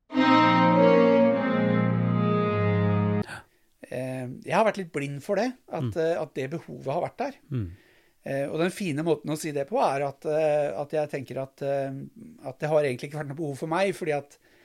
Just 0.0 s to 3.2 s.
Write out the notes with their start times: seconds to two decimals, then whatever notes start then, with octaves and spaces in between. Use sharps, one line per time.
0.14 A#2 F3 C4 D#4
0.73 A#3 C#4
1.32 A#2 F3 G#3 C4
1.92 G#3
2.51 G#2 F3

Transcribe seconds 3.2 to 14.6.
Eh, jeg har vært litt blind for det, at, mm. at det behovet har vært der. Mm. Eh, og den fine måten å si det på er at, at jeg tenker at, at det har egentlig ikke vært noe behov for meg, fordi at